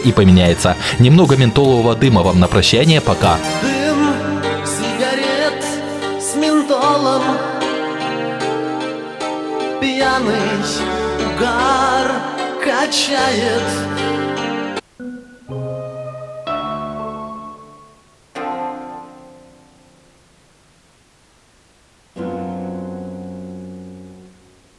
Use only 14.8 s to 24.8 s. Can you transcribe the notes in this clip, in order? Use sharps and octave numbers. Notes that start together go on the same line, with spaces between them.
B3
C3 G#4 C5 D#5
D2 E5 C#6
A4 C#6
D3 F3 C4
F#2 F#3 B3 C4 D4 F4